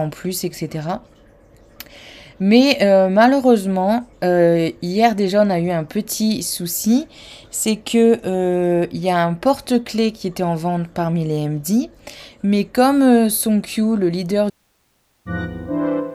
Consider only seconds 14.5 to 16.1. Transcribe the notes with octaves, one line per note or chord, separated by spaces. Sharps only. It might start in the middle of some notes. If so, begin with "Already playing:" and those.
E2 G#2 F3 D6 F#6 A#6
G#1 E2
E3 G3 D4 E4 C5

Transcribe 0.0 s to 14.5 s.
en plus, etc. Mais malheureusement, hier déjà on a eu un petit souci, c'est que il y a un porte-clés qui était en vente parmi les MD mais comme euh, Song Kyu, le leader